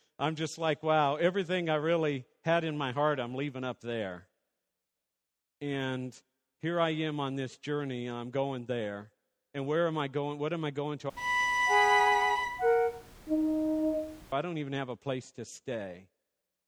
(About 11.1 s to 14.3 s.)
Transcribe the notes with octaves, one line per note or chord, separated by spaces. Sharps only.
B5
G#4 F#5 G#5
A#4 F#5
D#4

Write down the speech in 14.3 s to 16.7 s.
I don't even have a place to stay.